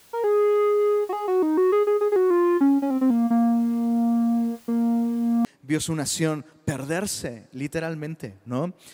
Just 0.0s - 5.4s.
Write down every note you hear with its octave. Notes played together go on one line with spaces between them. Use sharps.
A#4
G#4
F#4
G#4
F#4
D#4
F#4
G#4
G#4
G#4
G#4
F#4
F4
C#4
C#4
C4
C4
A#3
A#3
A#3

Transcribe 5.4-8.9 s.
vio su nación perderse, literalmente, ¿no?